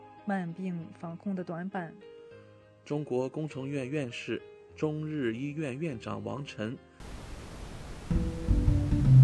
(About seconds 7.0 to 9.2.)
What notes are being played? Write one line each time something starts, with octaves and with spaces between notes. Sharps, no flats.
E3 E4
G1
D3
D3
C3